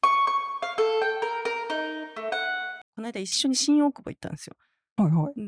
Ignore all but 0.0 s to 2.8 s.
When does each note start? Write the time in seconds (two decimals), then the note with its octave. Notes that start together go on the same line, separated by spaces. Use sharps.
0.04 C#6
0.27 C#6
0.63 F5
0.78 A4
1.02 G5
1.22 A#4
1.45 A#4
1.70 D#4
2.16 A3
2.32 F#5